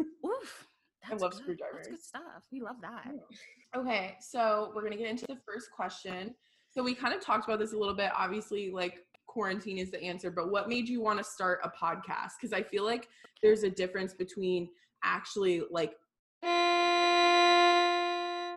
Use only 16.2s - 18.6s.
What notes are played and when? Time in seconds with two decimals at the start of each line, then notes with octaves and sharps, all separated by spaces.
16.45 F4 B6